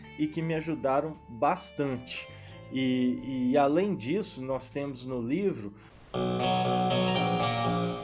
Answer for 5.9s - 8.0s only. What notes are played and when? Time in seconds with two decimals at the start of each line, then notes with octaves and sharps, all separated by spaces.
6.14 B1
6.40 B2 F#3
6.65 B1
6.90 B2 F#3
7.08 A#5
7.15 A#1 G5
7.40 A#2 A#3
7.65 A#1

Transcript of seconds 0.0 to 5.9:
e que me ajudaram bastante. E, e, além disso, nós temos no livro